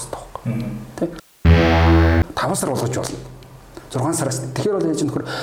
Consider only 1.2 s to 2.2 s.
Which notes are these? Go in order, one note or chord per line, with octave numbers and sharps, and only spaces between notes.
E2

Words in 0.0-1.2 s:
хэрэгтэй байхгүй. Тэ